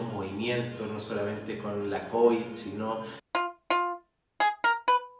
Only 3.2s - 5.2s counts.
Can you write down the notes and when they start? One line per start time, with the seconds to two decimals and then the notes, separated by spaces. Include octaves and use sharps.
3.35 F4
3.70 F4
4.40 G#4
4.64 A#4
4.88 B4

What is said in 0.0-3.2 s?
movimientos, no solamente con la COVID, sino